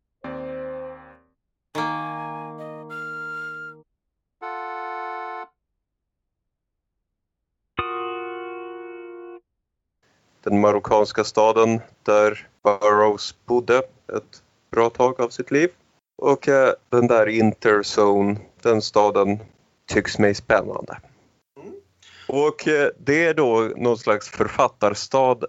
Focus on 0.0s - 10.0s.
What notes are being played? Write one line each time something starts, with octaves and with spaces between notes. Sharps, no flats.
D#2 C4 C5 D5
D#3 A#3 G#5
D#5
F6
F4 A4 F#5
F4 F#4 A#4 D#6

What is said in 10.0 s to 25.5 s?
Den marockanska staden där Burroughs bodde ett bra tag av sitt liv. Och eh, den där Interzone, den staden tycks mig spännande. Och eh, det är då någon slags författarstad.